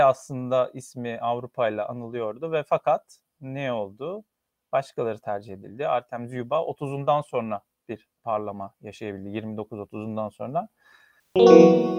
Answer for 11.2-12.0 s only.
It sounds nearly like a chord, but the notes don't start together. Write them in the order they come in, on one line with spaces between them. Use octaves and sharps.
F#3 A#3 B3 F#4 E3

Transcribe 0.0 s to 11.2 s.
aslında ismi Avrupa ile anılıyordu ve fakat ne oldu? Başkaları tercih edildi. Artem Zyuba 30'undan sonra bir parlama yaşayabildi. 29-30'undan sonra.